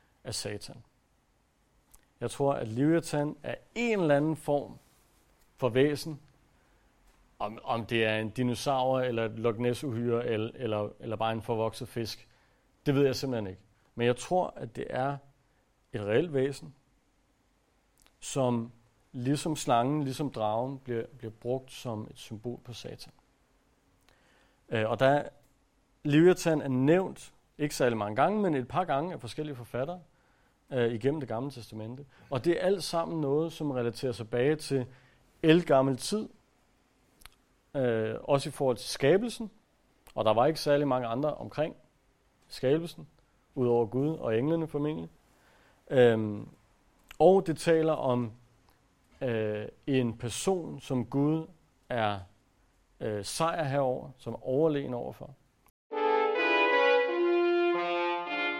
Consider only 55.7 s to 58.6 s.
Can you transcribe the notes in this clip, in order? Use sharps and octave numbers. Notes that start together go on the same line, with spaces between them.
B3 D4 G#4 A4
D4 E4 F4 G#4 B4
C#4 B4
F4
F3
G#2 D4 F4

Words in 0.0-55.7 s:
af Satan. Jeg tror, at Leviathan er en eller anden form for væsen, om, om det er en dinosaur, eller et Loch Ness-uhyre, eller, eller, eller bare en forvokset fisk, det ved jeg simpelthen ikke. Men jeg tror, at det er et reelt væsen, som ligesom slangen, ligesom dragen, bliver, bliver brugt som et symbol på Satan. Øh, og der Leviathan er nævnt, ikke særlig mange gange, men et par gange af forskellige forfattere. øh, igennem det gamle testamente. Og det er alt sammen noget, som relaterer sig tilbage til elgammel tid, øh, også i forhold til skabelsen, og der var ikke særlig mange andre omkring skabelsen, udover Gud og englene formentlig. Øhm, og det taler om øh, en person, som Gud er øh, sejr herover, som er overlegen overfor.